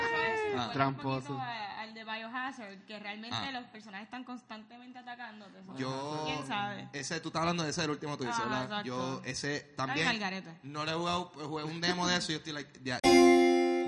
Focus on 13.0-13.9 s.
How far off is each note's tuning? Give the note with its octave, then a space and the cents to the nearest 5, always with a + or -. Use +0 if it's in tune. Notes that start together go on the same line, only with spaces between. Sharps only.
C4 +10 F4 +0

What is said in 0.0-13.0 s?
recuerda Tramposo. A- de Biohazard, que realmente Ah. los personajes están constantemente atacándote. eso. Yo, ¿Quién sabe? ese, tú estás hablando de ese, el último tuyo, Ah, ¿verdad? exacto. Yo, ese también, no le he jugado, pues, jugué un demo de eso y yo estoy like, yeah,